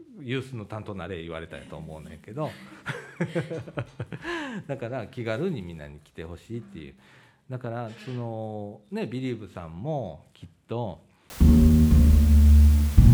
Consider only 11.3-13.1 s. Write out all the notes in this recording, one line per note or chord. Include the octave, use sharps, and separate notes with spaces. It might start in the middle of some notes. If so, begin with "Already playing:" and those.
D#2
D2
A#2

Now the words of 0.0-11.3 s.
ユースの担当なれ言われたんやと思うねんけど。だから気軽にみんなに来てほしいっていう。だからそのねビリーブさんもきっと